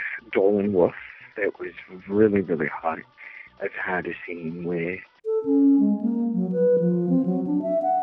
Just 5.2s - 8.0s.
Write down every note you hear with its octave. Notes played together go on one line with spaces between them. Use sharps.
A4
C#4
G#3
A#3
F#3
B4
F3
C4
F#3
D4
E5
F#5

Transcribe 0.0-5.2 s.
Dolan Wolf that was really, really hot. I've had a scene with